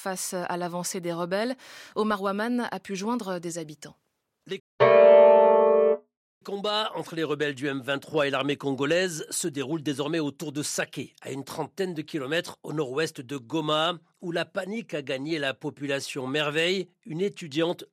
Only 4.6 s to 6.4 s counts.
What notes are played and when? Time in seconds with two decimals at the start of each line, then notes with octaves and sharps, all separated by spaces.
4.80 G3 A3 A#3